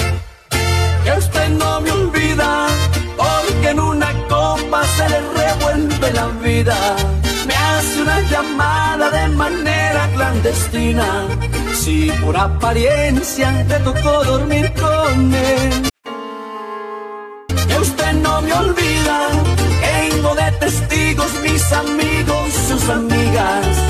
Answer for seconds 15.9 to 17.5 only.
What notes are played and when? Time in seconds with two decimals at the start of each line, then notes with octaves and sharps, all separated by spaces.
16.06 A3 A#3 C#4 C6
16.56 G#4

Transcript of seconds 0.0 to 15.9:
que usted no me olvida, porque en una copa se le revuelve la vida. Me hace una llamada de manera clandestina. Si por apariencia le tocó dormir con él,